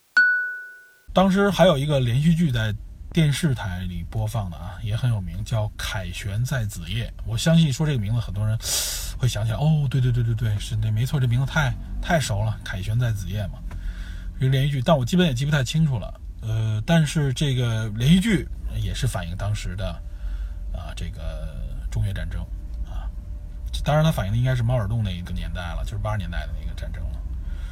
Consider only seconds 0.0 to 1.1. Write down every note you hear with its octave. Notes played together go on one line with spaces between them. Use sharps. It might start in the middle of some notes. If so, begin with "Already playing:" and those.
F#6